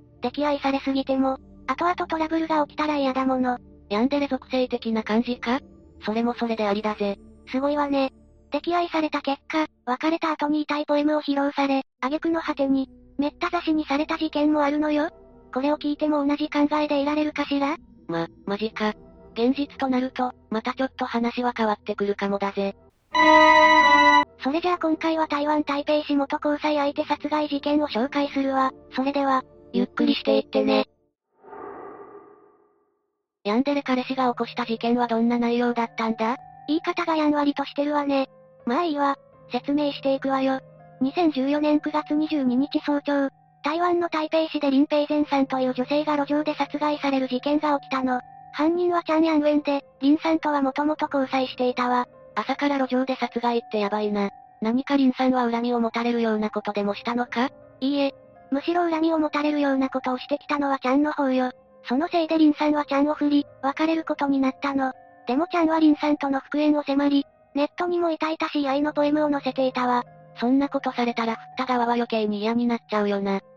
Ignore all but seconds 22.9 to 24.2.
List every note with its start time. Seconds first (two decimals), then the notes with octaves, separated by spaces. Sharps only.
23.15 D#4 B5
23.81 D4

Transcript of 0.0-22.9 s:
溺愛されすぎても、後々トラブルが起きたら嫌だもの。ヤンデレ属性的な感じか？それもそれでありだぜ。すごいわね。溺愛された結果、別れた後に痛いポエムを披露され、挙句の果てに、めった刺しにされた事件もあるのよ。これを聞いても同じ考えでいられるかしら？ま、マジか。現実となると、またちょっと話は変わってくるかもだぜ。